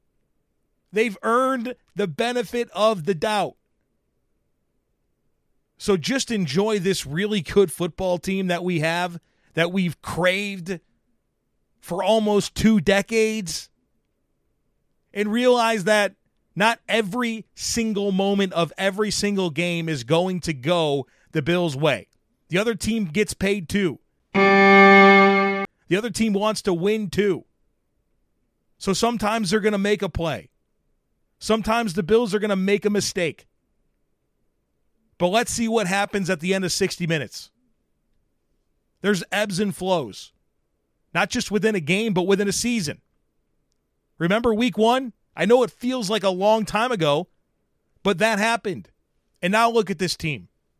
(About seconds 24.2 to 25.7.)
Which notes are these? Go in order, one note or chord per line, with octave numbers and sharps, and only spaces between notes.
G3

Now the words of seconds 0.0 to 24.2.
They've earned the benefit of the doubt. So just enjoy this really good football team that we have, that we've craved for almost two decades, and realize that not every single moment of every single game is going to go the Bills' way. The other team gets paid too.